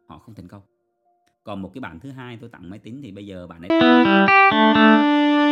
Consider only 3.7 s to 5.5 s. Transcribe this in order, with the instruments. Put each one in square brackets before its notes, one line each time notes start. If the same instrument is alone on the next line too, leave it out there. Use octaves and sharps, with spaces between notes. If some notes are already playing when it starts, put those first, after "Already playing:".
Already playing: [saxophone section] E4
[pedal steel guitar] B3
G3
G4
[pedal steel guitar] A3 [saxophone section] D4
[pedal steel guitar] A3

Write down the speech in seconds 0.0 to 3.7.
Họ không thành công. Còn một cái bạn thứ hai tôi tặng máy tính thì bây giờ bạn ấy